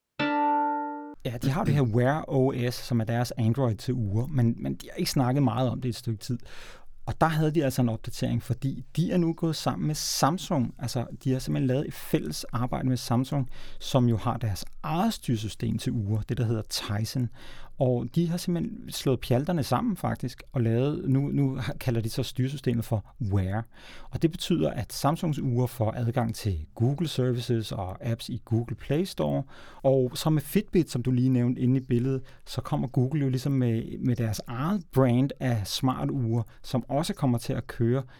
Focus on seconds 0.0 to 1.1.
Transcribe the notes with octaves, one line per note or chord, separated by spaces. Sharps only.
D4 A#4 A5 B5